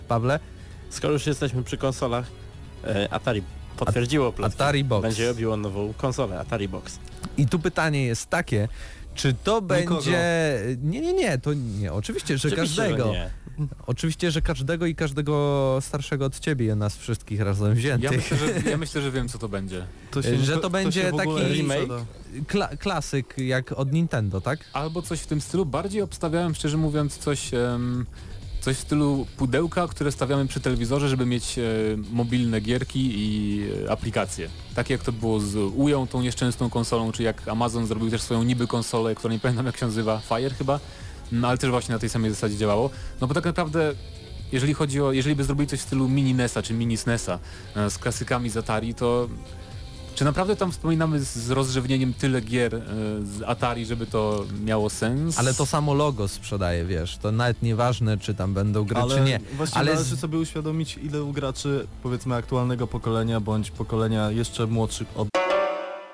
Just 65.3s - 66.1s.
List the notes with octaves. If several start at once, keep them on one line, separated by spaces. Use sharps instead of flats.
F#3
G3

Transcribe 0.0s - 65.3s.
Pawle, Skoro już jesteśmy przy konsolach, e, Atari potwierdziło plotki. Atari Box. Będzie robiło nową konsolę, Atari Box. I tu pytanie jest takie, czy to będzie... Nie, nie, nie, to nie, oczywiście, że Oczywiście, że każdego. nie. Oczywiście, że każdego i każdego starszego od ciebie nas wszystkich razem Ja wziętych. myślę, że, ja myślę, że wiem co to będzie. To że to będzie się w ogóle taki remake? Kla klasyk jak od Nintendo, tak? Albo coś w tym stylu. Bardziej obstawiałem, szczerze mówiąc, coś, em, coś w stylu pudełka, które stawiamy przy telewizorze, żeby mieć e, mobilne gierki i e, aplikacje. Tak jak to było z Ują, tą nieszczęsną konsolą, czy jak Amazon zrobił też swoją niby konsolę, która nie pamiętam jak się nazywa, Fire chyba, no ale też właśnie na tej samej zasadzie działało. No bo tak naprawdę jeżeli chodzi o, jeżeli by zrobili coś w stylu mini NESa czy mini SNESa e, z klasykami z Atari, to Czy naprawdę tam wspominamy z, z rozrzewnieniem tyle gier e, z Atari, żeby to miało sens? Ale to samo logo sprzedaje, wiesz, to nawet nieważne, czy tam będą gry, Ale czy nie. właściwie Ale należy sobie uświadomić, ile graczy powiedzmy aktualnego pokolenia, bądź pokolenia jeszcze młodszych od